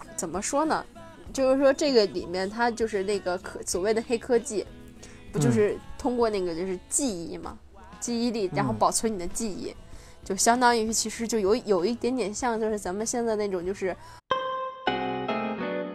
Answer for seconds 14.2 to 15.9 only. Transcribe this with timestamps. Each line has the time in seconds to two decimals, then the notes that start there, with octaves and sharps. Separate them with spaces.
14.31 C5
14.87 C2 C4 F#4 G#4 F#5
15.28 A3 A#3 C4 D#4 G#4 E5
15.58 F#3 B3 D4